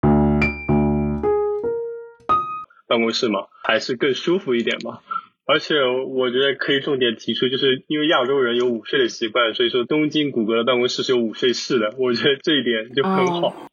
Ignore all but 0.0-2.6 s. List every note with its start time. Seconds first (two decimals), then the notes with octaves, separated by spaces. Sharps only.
0.03 D2
0.42 D7
0.69 D2
1.23 G#4
1.64 A#4
2.29 D#6